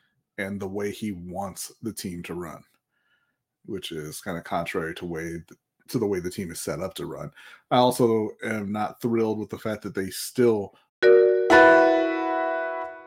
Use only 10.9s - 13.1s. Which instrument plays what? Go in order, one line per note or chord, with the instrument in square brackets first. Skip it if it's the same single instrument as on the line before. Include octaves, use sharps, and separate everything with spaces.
[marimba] F#4 A#4 D5
[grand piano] E4 F#4 B4 [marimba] F#5 A6